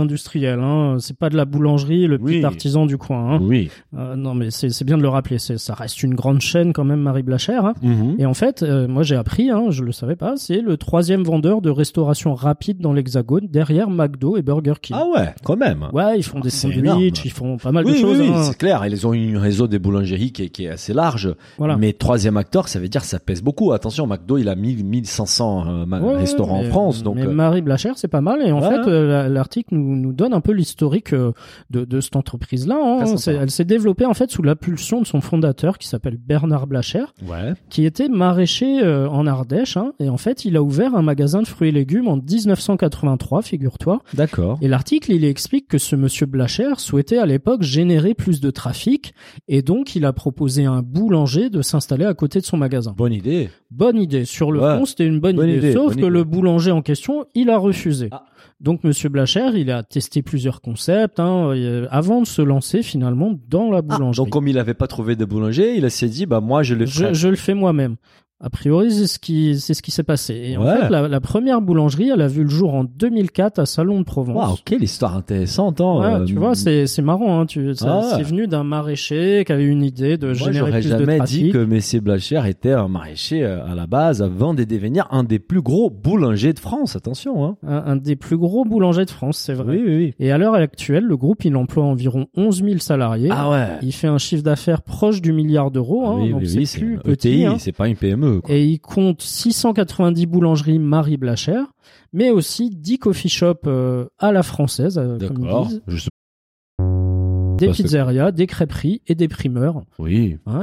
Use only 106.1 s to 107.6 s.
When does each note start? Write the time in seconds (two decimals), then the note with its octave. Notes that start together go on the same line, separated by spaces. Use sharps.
106.79 F#2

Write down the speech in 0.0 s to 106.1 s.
industriel. Hein. C'est pas de la boulangerie, le petit artisan du coin. Hein. Oui. Euh, non, mais c'est bien de le rappeler. C'est ça reste une grande chaîne quand même, Marie Blacher. Hein. Mhm. Et en fait, euh, moi j'ai appris, hein, je le savais pas, c'est le troisième vendeur de restauration rapide dans l'Hexagone, derrière McDo et Burger King. Ah ouais, quand même. Ouais, ils font des C'est sandwichs, ils font pas mal oui, de choses. oui, oui, hein. c'est clair. Ils ont un réseau des boulangeries qui est, qui est assez large. Voilà. Mais troisième acteur, ça veut dire que ça pèse beaucoup. Attention, McDo, il a 1000, 1500 euh, Ouais, restaurants mais- en France. Donc, mais euh, Marie Blacher, c'est pas mal. Et en Ouais. fait, euh, la- l'article nous, nous donne un peu l'historique de, de cette entreprise-là. hein. Elle s'est développée en fait sous l'impulsion de son fondateur, qui s'appelle Bernard Blacher, ouais. qui était maraîcher euh, en Ardèche. hein. Et en fait, il a ouvert un magasin de fruits et légumes en 1983, figure-toi. D'accord. Et l'article, il explique que ce monsieur Blacher souhaitait à l'époque générer plus de trafic et donc il a proposé à un boulanger de s'installer à côté de son magasin. Bonne idée. Bonne idée. Sur le Ouais. fond, c'était une bonne, Bonne idée. idée, Sauf bonne que idée. le boulanger en question, il a refusé. Ah. Donc Monsieur Blacher, il a testé plusieurs concepts hein, euh, avant de se lancer finalement dans la Ah, boulangerie. donc, comme il n'avait pas trouvé de boulanger, il s'est dit, bah, moi, je le je, je le fais moi-même. A priori, c'est ce qui c'est ce qui s'est passé. Et en fait, la, la première boulangerie, elle a vu le jour en 2004 à Salon de Provence. Waouh, quelle histoire intéressante, hein. Ouais, euh, tu vois, c'est c'est marrant. Hein, tu, Ah c'est venu d'un maraîcher qui avait une idée de générer j'aurais plus de jamais trafic. dit que Messier Blacher était un maraîcher euh, à la base avant de devenir un des plus gros boulangers de France. Attention, hein. Un, un des plus gros boulangers de France, c'est vrai. Oui, oui, oui. Et à l'heure actuelle, le groupe il emploie environ 11 000 salariés. Ah ouais. Il fait un chiffre d'affaires proche du milliard d'euros, hein, oui, donc oui, c'est oui, plus petit. ETI, hein. c'est pas une PME, Et il compte 690 boulangeries Marie Blacher, mais aussi 10 coffee shops euh, à la française, euh, comme ils disent, Je sais